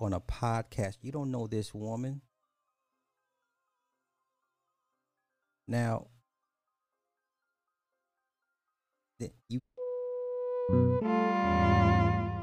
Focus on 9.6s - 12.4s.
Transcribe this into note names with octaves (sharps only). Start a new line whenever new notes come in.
B4
F#2 B2
G3 A3 F4 A4
E2 G#2 C#4